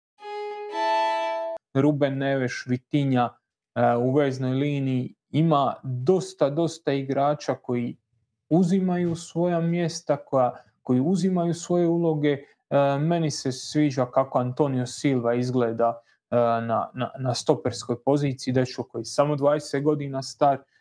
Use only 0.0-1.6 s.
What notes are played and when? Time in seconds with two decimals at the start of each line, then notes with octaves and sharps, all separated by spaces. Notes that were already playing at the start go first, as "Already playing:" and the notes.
0.20 G#4
0.70 E4 A5